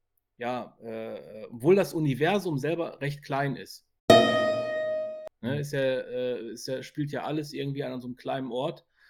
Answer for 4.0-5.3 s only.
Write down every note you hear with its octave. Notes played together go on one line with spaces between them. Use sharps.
D#5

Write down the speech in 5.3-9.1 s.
Ne, Mhm. ist ja, äh, ist ja, spielt ja alles irgendwie an so einem kleinen Ort.